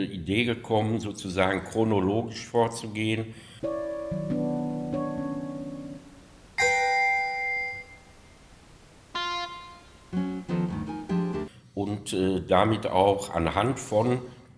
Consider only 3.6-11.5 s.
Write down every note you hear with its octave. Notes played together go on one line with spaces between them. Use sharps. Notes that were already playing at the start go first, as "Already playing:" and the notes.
E4 C#5 D5
D#3 F#3
B3 D4
D4 C#5
C#4
B4 G5 A#5 C7
F4
F#3 C#4
D#3 F3 B3 D#4 A4
D2 G2 D#3
D#4 A#4 G#5
F3 G#3 D4 G4
D2 D4 G4 A#4